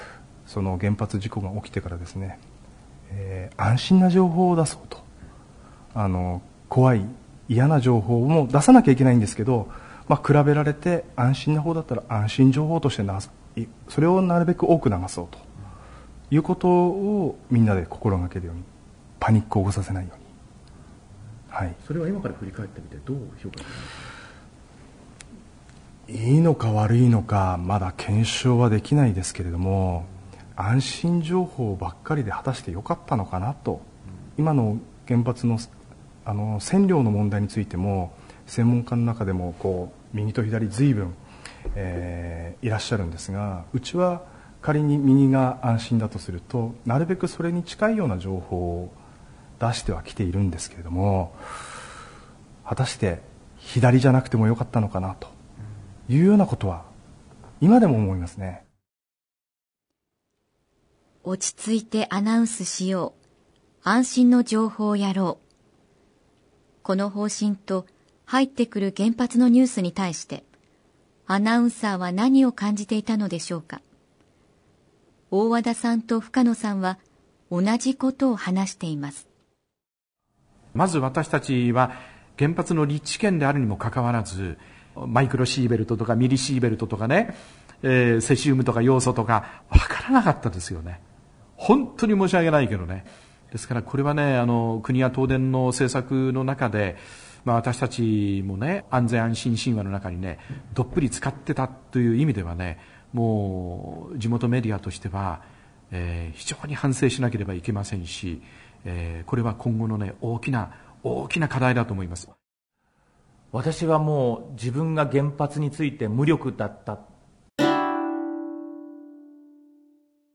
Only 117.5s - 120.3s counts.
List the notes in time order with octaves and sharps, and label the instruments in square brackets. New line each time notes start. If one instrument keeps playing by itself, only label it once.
[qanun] D4 E4 F#4 G4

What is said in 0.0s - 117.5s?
その原発事故が起きてからですね、えー、安心な情報を出そうとあの怖い嫌な情報も出さなきゃいけないんですけど、まあ、比べられて安心な方だったら安心情報として流すそれをなるべく多く流そうということをみんなで心がけるようにパニックを起こさせないように。はい、それは今から振り返ってみてどう評価しますか？いいのか悪いのかまだ検証はできないですけれども安心情報ばっかりで果たしてよかったのかなと今の原発のあの線量の問題についても専門家の中でもこう右と左随分、えー、いらっしゃるんですがうちは仮に右が安心だとするとなるべくそれに近いような情報を出してはきているんですけれども果たして左じゃなくてもよかったのかなというようなことは今でも思いますね。落ち着いてアナウンスしよう。安心の情報をやろう。この方針と入ってくる原発のニュースに対してアナウンサーは何を感じていたのでしょうか。大和田さんと深野さんは同じことを話しています。まず私たちは原発の立地圏であるにもかかわらずマイクロシーベルトとかミリシーベルトとかね、えー、セシウムとか要素とか、わからなかったですよね。本当に申し訳ないけどね。ですからこれはね、あの、国や東電の政策の中で、まあ私たちもね、安全安心神話の中にね、どっぷり使ってたという意味ではね、もう地元メディアとしては、えー、非常に反省しなければいけませんし、えー、これは今後のね、大きな、大きな課題だと思います。私はもう自分が原発について無力だった